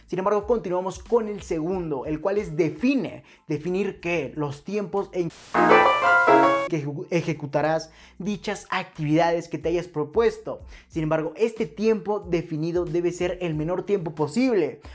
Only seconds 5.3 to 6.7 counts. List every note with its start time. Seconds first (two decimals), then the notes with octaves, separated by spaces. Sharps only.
5.54 A#1 A#2 D#4
5.69 A4 B4 D5 G5 A5
5.86 D5
6.02 C5 F5 B5 F6
6.27 C#3 E4 G#4 A#4 E5
6.43 C#5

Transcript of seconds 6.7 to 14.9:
que ejecutarás dichas actividades que te hayas propuesto. Sin embargo, este tiempo definido debe ser el menor tiempo posible.